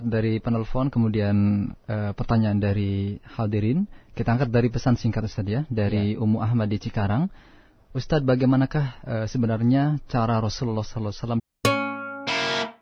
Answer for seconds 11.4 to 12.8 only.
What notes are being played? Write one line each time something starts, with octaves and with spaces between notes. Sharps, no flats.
C#4
A#3 E4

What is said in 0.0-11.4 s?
dari penelpon kemudian e, pertanyaan dari hadirin, kita angkat dari pesan singkat Ustaz ya dari ya. Ummu Ahmad di Cikarang. Ustadz, bagaimanakah e, sebenarnya cara Rasulullah SAW